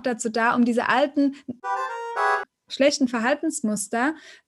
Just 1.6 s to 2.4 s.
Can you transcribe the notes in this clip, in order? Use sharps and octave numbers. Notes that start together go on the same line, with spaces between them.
G4 B4
C5 A5
A#4
G4 G#4 B4 C#5 E5 F#5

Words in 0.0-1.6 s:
dazu da, um diese alten